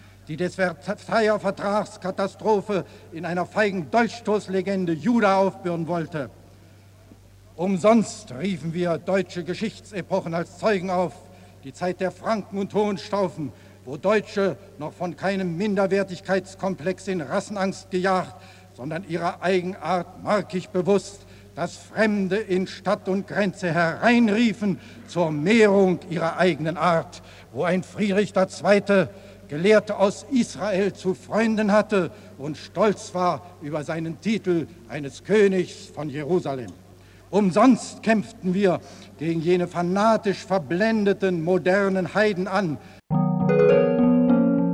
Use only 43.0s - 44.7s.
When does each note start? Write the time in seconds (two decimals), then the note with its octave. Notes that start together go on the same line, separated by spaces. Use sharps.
43.11 D#3 F#3 B3
43.40 D#3 F#3 B3
43.49 G#4 B4
43.59 G#4 B4
43.69 F3 B3 A#4 C#5
43.99 F3 B3
44.28 F3 A#3 C#4
44.58 F3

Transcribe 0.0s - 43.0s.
die des Versailler Vertragskatastrophe in einer feigen Dolchstoßlegende Juda aufbürden wollte. Umsonst riefen wir deutsche Geschichtsepochen als Zeugen auf, die Zeit der Franken und Hohenstaufen, wo Deutsche noch von keinem Minderwertigkeitskomplex in Rassenangst gejagt, sondern ihrer Eigenart markig bewusst das Fremde in Stadt und Grenze hereinriefen zur Mehrung ihrer eigenen Art, wo ein Friedrich II Gelehrte aus Israel zu Freunden hatte und stolz war über seinen Titel eines Königs von Jerusalem. Umsonst kämpften wir gegen jene fanatisch verblendeten modernen Heiden an,